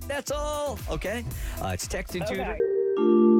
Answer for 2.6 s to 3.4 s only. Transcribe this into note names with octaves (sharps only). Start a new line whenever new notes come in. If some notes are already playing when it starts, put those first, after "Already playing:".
Already playing: G4 A#4
A3 D4 F4